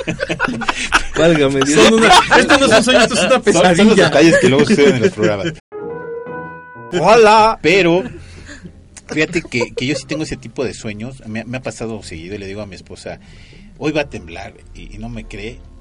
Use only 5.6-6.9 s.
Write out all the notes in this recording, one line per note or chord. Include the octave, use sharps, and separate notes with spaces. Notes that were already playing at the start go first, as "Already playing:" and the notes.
G#4
E2 D#3 A#4
B4
A#4
B4
E2 D#3 B4
A#2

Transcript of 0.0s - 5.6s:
Válgame Dios. Son una, esto no son sueños, esto es una pesadilla. Son, son los detalles que luego suceden en los programas.